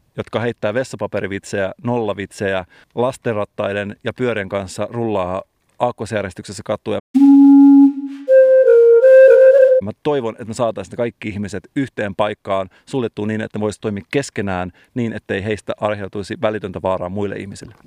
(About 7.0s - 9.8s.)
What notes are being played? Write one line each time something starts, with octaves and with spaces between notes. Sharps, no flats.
C4
C#4
C5
A#4
C5
A#4
C5
C#5
C5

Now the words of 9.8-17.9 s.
Mä toivon, että me saataisiin kaikki ihmiset yhteen paikkaan suljettua niin, että ne voisivat toimia keskenään niin, ettei heistä aiheutuisi välitöntä vaaraa muille ihmisille.